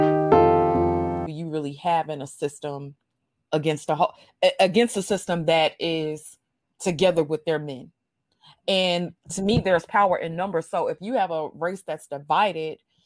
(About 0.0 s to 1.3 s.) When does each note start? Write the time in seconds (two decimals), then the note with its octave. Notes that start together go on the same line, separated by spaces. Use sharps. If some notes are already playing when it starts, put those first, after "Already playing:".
Already playing: D#3 D#4 G4
0.32 F2 F4 A4
0.74 F2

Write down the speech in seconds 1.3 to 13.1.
you really have in a system against a whole against a system that is together with their men? And to me, there's power in numbers. So if you have a race that's divided,